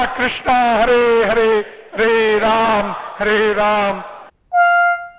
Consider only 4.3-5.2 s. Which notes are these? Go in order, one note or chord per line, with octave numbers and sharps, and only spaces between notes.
F5